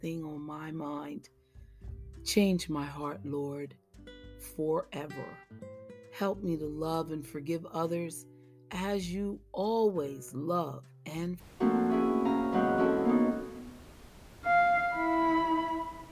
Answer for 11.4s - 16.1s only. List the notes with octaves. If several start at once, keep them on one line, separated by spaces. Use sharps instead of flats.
F3 A3 A#3 C4 D4 F#4
C#4 E4 G#4
C3 C#4 F5 A#5
E2 G#2 F#3 F#6 G6
C4 C#4 E4 F#4 A4
A#3 B3 D#4
F5
E4 B5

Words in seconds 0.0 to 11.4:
thing on my mind. Change my heart, Lord, forever. Help me to love and forgive others as you always love and